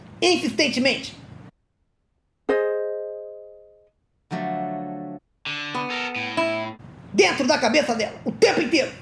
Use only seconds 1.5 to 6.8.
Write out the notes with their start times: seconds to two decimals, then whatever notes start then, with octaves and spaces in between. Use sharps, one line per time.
2.49 G#4 C5 D#5
4.31 D3 F3 F#3 A3
5.46 D3
5.75 B3
5.90 A4 A#4
6.16 A2
6.37 E4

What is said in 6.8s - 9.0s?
dentro da cabeça dela, o tempo inteiro.